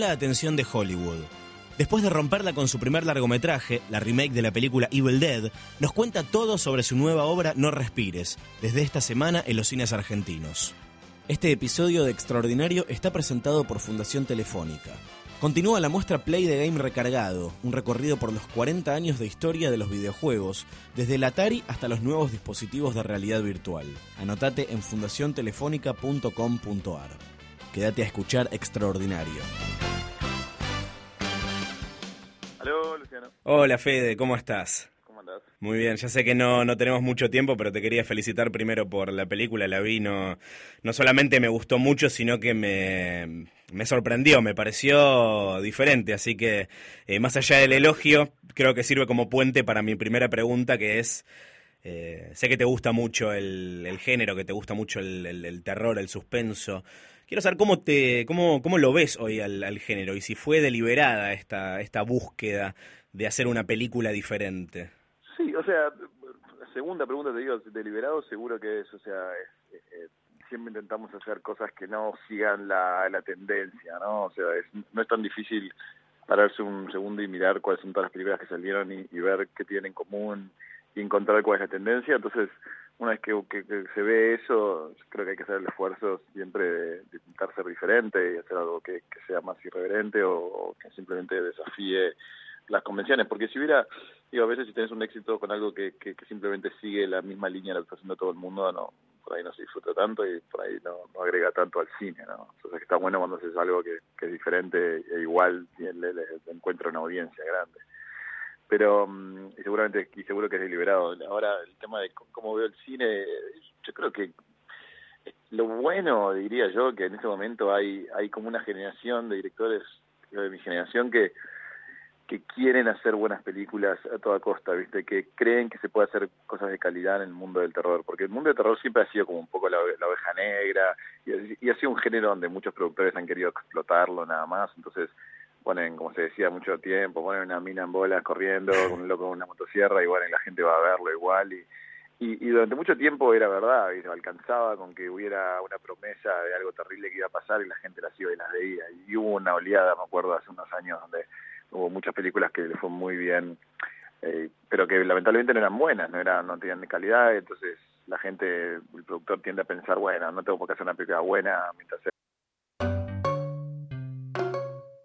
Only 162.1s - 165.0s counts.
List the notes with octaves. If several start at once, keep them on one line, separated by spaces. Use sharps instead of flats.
F#2 G3 B3 D5
G2
D3 C#5
C3
F#3 F4
C#5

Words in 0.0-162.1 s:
la atención de Hollywood. Después de romperla con su primer largometraje, la remake de la película Evil Dead, nos cuenta todo sobre su nueva obra No Respires, desde esta semana en los cines argentinos. Este episodio de Extraordinario está presentado por Fundación Telefónica. Continúa la muestra Play de Game Recargado, un recorrido por los 40 años de historia de los videojuegos, desde el Atari hasta los nuevos dispositivos de realidad virtual. Anotate en fundaciontelefónica.com.ar. Quédate a escuchar Extraordinario. Aló, Luciano. Hola Fede, ¿cómo estás? ¿Cómo andás? Muy bien, ya sé que no, no tenemos mucho tiempo, pero te quería felicitar primero por la película, la vi, no, no solamente me gustó mucho, sino que me, me sorprendió, me pareció diferente, así que eh, más allá del elogio, creo que sirve como puente para mi primera pregunta, que es, eh, sé que te gusta mucho el, el, género, que te gusta mucho el, terror, el suspenso. Quiero saber cómo te, cómo, cómo lo ves hoy al, al género y si fue deliberada esta, esta búsqueda de hacer una película diferente. Sí, o sea, segunda pregunta te digo, deliberado seguro que es, o sea, es, eh, siempre intentamos hacer cosas que no sigan la, la tendencia, ¿no? O sea, es, no es tan difícil pararse un segundo y mirar cuáles son todas las películas que salieron y, y ver qué tienen en común y encontrar cuál es la tendencia. Entonces, una vez que, se ve eso, creo que hay que hacer el esfuerzo siempre de, de intentar ser diferente y hacer algo que, sea más irreverente o, que simplemente desafíe las convenciones. Porque si hubiera, digo, a veces si tenés un éxito con algo que, que, simplemente sigue la misma línea de lo que está todo el mundo, no por ahí no se disfruta tanto y por ahí no, agrega tanto al cine, ¿no? Entonces está bueno cuando haces algo que, que es diferente e igual le, le, le encuentra una audiencia grande pero um, y seguramente y seguro que es deliberado. Ahora el tema de cómo veo el cine, yo creo que lo bueno diría yo que en este momento hay hay como una generación de directores de mi generación que que quieren hacer buenas películas a toda costa, ¿viste? Que creen que se puede hacer cosas de calidad en el mundo del terror, porque el mundo del terror siempre ha sido como un poco la, oveja negra y ha sido un género donde muchos productores han querido explotarlo nada más, entonces ponen, como se decía, mucho tiempo, ponen una mina en bolas corriendo, un loco con una motosierra, y la gente va a verlo igual, y, y, durante mucho tiempo era verdad, y alcanzaba con que hubiera una promesa de algo terrible que iba a pasar y la gente las iba y las veía, y hubo una oleada, me acuerdo, hace unos años donde hubo muchas películas que le fue muy bien, eh, pero que lamentablemente no eran buenas, no eran, no tenían calidad, entonces la gente, el productor tiende a pensar, bueno, no tengo por qué hacer una película buena mientras,